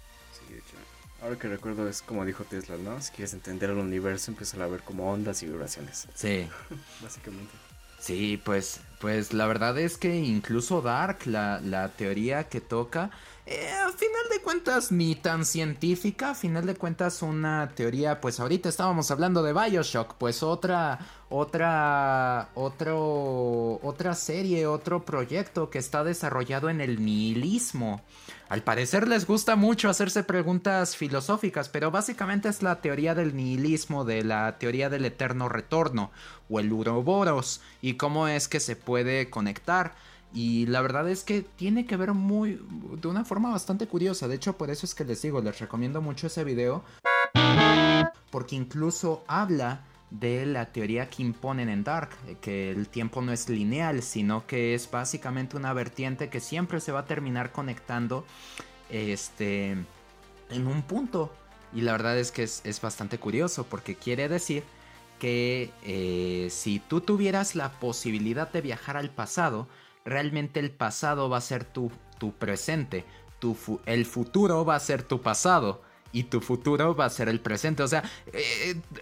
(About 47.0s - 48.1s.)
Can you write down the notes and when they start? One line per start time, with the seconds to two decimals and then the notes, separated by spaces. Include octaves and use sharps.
47.05 B4 C#5 F5
47.35 B2 D4 D#4
47.56 D#2 A3 D#4 G#4
47.76 E4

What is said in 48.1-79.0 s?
porque incluso habla de la teoría que imponen en Dark, que el tiempo no es lineal, sino que es básicamente una vertiente que siempre se va a terminar conectando este, en un punto. Y la verdad es que es, bastante curioso porque quiere decir que eh, si tú tuvieras la posibilidad de viajar al pasado, realmente el pasado va a ser tu, tu presente, tu el futuro va a ser tu pasado y tu futuro va a ser el presente. O sea, eh,